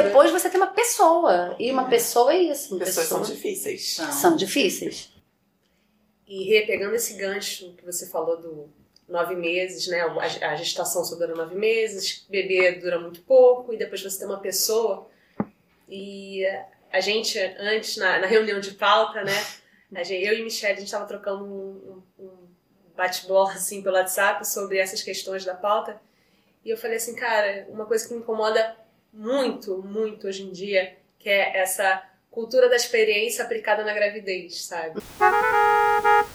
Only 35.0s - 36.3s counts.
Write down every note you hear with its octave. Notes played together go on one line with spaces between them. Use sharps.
F#4 G#4
G#4 A#4
A4 B4
G#4 A#4
G#4 A#4